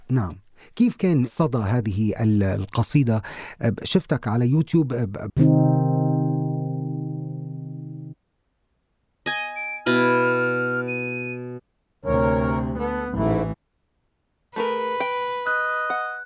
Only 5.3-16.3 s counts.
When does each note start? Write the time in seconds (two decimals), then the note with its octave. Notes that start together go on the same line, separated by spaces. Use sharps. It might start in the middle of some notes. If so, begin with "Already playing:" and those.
5.37 C3 D#3 C4 D#4
9.26 D#5 G#5
9.56 D7
9.86 B2 E4 B4 F6
10.88 D#7
12.05 D2 C3 A#4 C#5
12.78 B3 A4
13.14 A1 G#2 E3 A3 E4
14.56 A3 G#4 A#4 B4
15.00 G5
15.47 D#5 F#6
15.90 F#5